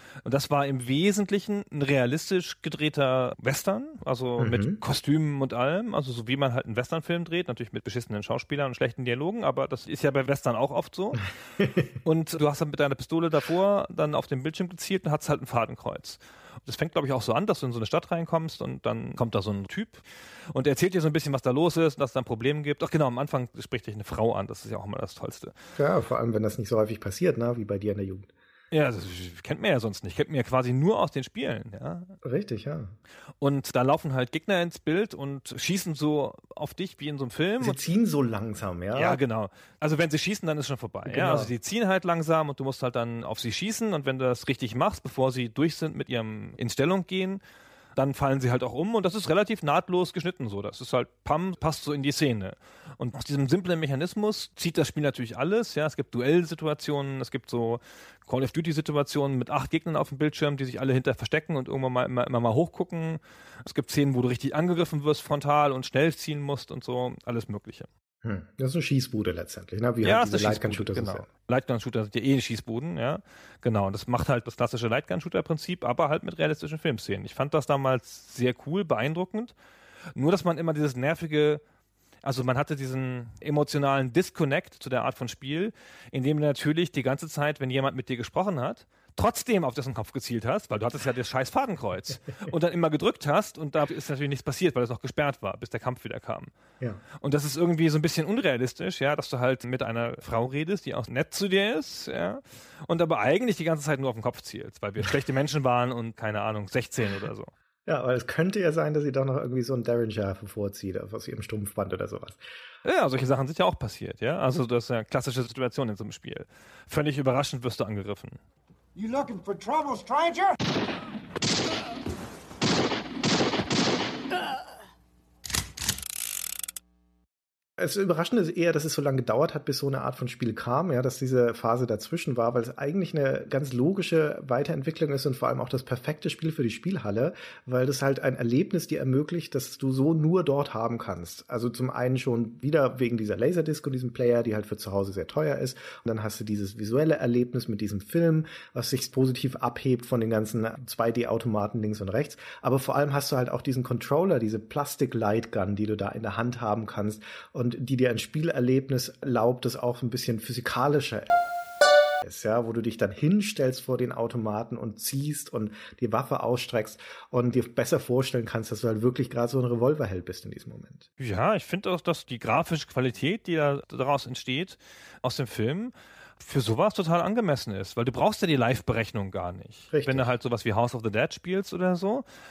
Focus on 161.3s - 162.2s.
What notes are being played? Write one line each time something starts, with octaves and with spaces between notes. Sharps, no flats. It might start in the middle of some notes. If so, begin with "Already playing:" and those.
Already playing: F5
D5 F#5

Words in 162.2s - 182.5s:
ist, ja, wo du dich dann hinstellst vor den Automaten und ziehst und die Waffe ausstreckst und dir besser vorstellen kannst, dass du halt wirklich gerade so ein Revolverheld bist in diesem Moment. Ja, ich finde auch, dass die grafische Qualität, die da daraus entsteht, aus dem Film, für sowas total angemessen ist, weil du brauchst ja die Live-Berechnung gar nicht. Richtig. Wenn du halt sowas wie House of the Dead spielst oder so,